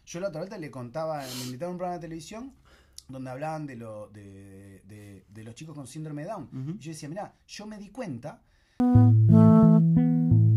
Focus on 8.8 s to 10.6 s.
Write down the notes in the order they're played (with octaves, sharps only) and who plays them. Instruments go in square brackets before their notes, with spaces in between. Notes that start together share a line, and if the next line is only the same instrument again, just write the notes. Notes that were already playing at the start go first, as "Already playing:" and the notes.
Already playing: [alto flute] B3
[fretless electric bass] A2
[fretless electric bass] E3 [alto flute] A3
[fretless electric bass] E3
B3
A2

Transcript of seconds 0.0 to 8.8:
yo la otra vez le contaba, me invitaron a un programa de televisión donde hablaban de, lo, de, de- de los chicos con síndrome de Down. Y yo decía, mira, yo me di cuenta